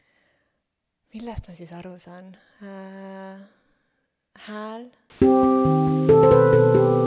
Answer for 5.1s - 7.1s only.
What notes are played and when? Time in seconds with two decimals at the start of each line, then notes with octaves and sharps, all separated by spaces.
5.22 C4 G4
5.43 C4
5.65 D#3
5.87 C4
6.09 B2 A4
6.23 C5
6.31 B2 B4
6.53 B2 A4
6.75 B3 G4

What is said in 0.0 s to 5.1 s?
millest ma siis aru saan äh,? hääl,